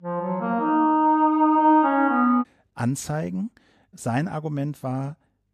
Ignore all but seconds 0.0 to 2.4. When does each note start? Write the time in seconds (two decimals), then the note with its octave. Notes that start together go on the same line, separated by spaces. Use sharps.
0.02 F3
0.21 F#3
0.41 A#3
0.60 D#4
1.57 D#4
1.84 C#4
2.09 B3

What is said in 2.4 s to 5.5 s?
anzeigen. Sein Argument war,